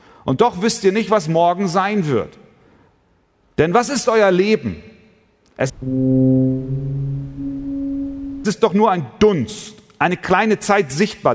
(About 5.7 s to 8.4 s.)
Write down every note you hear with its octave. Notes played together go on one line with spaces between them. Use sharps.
C3
C#3
C#4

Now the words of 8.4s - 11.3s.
ist doch nur ein Dunst, eine kleine Zeit sichtbar,